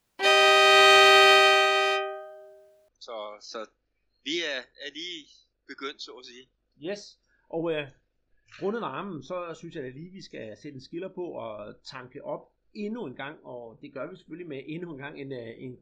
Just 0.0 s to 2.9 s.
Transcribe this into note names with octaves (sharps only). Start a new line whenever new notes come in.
G4 D#5